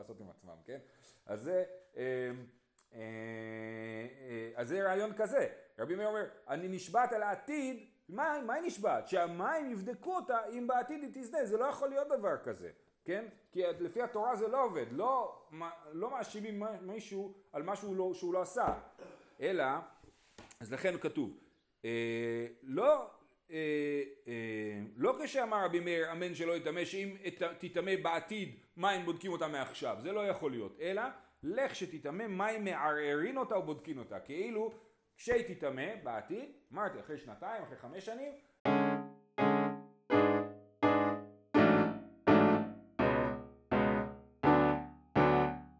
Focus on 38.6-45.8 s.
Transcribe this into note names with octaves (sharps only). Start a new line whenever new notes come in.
D3 G#3 C#4 G#4
D3 G#3 C#4 G#4
G#2 G#3 D4 G#4 B4
G#2 G#3 D4 G#4 B4
A1 G#2 F#3 A3 D4
A1 G#2 F#3 A3 D4
C#2 B2 G#3 B3
C#2 B2 G#3 B3
D2 D3 F#3 B3 D4
D2 D3 F#3 B3 D4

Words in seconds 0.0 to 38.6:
לעשות עם עצמם, כן? אז זה, אה, אה, אה, אז זה רעיון כזה. רבי מאיר אומר, אני נשבעת על העתיד, מה, מה היא נשבעת? שהמים יבדקו אותה אם בעתיד היא תזנה, זה לא יכול להיות דבר כזה. כן? כי לפי התורה זה לא עובד, לא, לא מאשימים מישהו על משהו לא, שהוא לא עשה, אלא, אז לכן כתוב, אה, לא, אה, אה, לא כשאמר רבי מאיר אמן שלא יטמא, שאם תטמא בעתיד מים בודקים אותה מעכשיו, זה לא יכול להיות, אלא לך שתטמא מים מערערין אותה ובודקין אותה, כאילו כשהיא תטמא בעתיד, אמרתי אחרי שנתיים, אחרי חמש שנים,